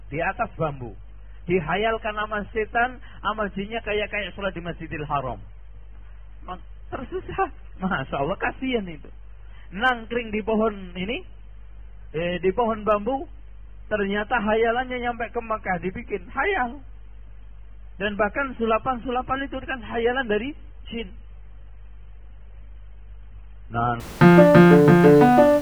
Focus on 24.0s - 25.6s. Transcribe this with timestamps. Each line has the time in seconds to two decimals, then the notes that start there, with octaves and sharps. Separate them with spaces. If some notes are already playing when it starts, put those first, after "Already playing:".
24.21 F3
24.38 D4
24.55 F3
24.70 D3
24.88 F3
25.04 D3
25.21 B3
25.37 D4